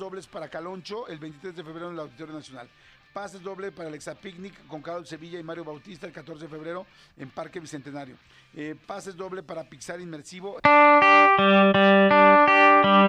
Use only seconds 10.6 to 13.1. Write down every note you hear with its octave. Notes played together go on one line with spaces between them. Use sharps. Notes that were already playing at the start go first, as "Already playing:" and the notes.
D4
G4
G3
G3
D4
G4
G3